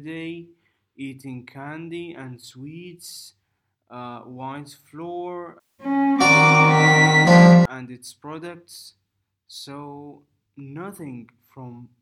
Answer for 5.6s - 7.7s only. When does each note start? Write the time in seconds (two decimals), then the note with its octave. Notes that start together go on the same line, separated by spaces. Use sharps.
5.82 C#4
6.21 D#3 C4 F#4 D5 A#5 D6
6.72 B6
7.27 F3 G3 D4